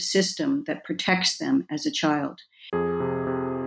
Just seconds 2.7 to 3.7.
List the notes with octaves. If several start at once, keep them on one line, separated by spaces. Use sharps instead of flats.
F2 G#4
C3
C3